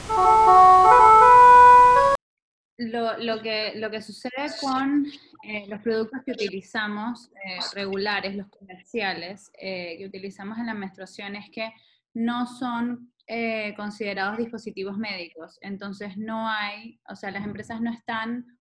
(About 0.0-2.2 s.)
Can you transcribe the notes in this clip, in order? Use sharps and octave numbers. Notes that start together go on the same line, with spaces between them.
A4
F#4
A4
F#4
A4
B4
A4
B4
C#5